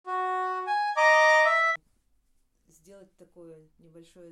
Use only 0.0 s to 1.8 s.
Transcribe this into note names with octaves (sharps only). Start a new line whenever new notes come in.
F#4
G#5
D#5 A#5 D6
E5